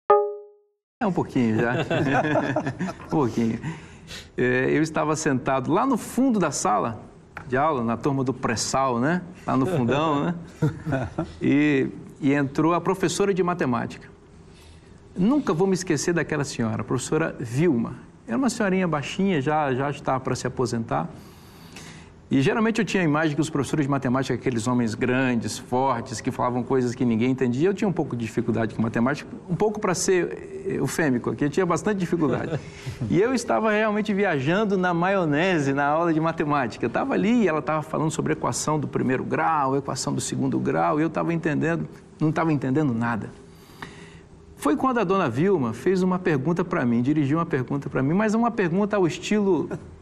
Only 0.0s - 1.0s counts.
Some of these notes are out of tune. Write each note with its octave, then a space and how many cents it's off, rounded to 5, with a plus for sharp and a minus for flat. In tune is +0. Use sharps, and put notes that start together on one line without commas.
G#4 -10 D5 +0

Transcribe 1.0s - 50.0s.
É, um pouquinho já. um pouquinho. É, eu estava sentado lá no fundo da sala de aula, na turma do pré-sal, né? Lá no fundão, né? E, e entrou a professora de matemática. Nunca vou me esquecer daquela senhora, a professora Vilma. Era uma senhorinha baixinha, já, já estava para se aposentar. E geralmente eu tinha a imagem que os professores de matemática, aqueles homens grandes, fortes, que falavam coisas que ninguém entendia. Eu tinha um pouco de dificuldade com matemática, um pouco para ser eh, eufêmico aqui, eu tinha bastante dificuldade. E eu estava realmente viajando na maionese na aula de matemática. Eu estava ali e ela estava falando sobre equação do primeiro grau, equação do segundo grau, e eu estava entendendo, não estava entendendo nada. Foi quando a dona Vilma fez uma pergunta para mim, dirigiu uma pergunta para mim, mas uma pergunta ao estilo